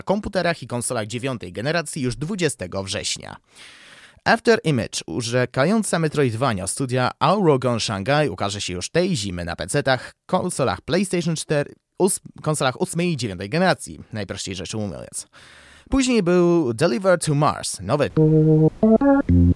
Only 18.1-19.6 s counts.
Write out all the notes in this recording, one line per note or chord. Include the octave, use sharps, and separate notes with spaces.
D#3
A3
C#4
F2